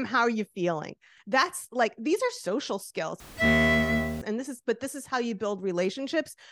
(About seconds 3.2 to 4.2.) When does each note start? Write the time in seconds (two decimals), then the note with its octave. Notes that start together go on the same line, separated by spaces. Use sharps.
3.38 D#2 E5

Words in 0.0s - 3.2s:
How are you feeling? That's like, these are social skills.